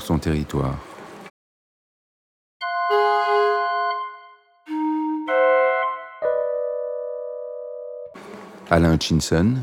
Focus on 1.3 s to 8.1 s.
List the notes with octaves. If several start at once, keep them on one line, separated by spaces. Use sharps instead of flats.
F5 C6 F#6
G#4
D#4
C5 E5 F#5 C6
B4 D5 D#5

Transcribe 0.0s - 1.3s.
son territoire.